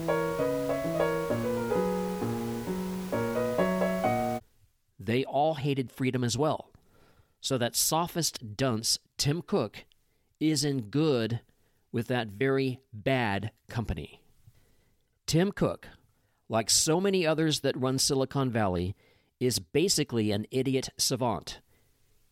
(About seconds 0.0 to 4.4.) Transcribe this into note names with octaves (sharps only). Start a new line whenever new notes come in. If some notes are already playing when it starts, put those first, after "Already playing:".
Already playing: E3
A#4 C#5
C#3 B4 D#5
C#5 E5
E3
D#5
A#4 C#5
A#2 C#5
B4
A#4
G#4 B4
F#3
A#2
F#3
A#2 A#4 C#5
B4 D#5
F#3 C#5 E5
C#5 E5
A#2 D#5 F#5